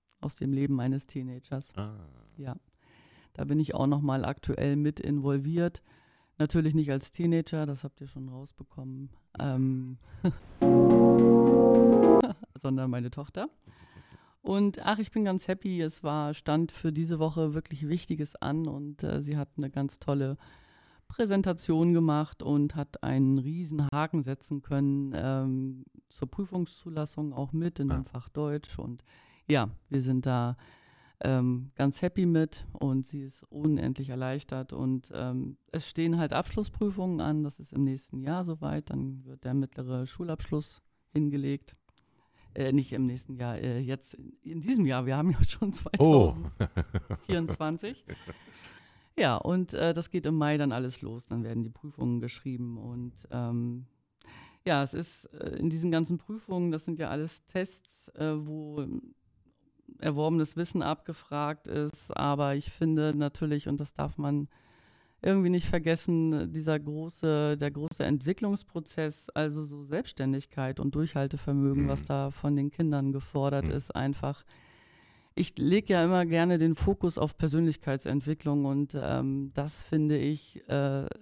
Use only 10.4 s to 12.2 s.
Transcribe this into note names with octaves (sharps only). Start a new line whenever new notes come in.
C3 G3 A#3 C#4 F4
A#3 C#4
A#3
C4
A#3
G#4
E4 G4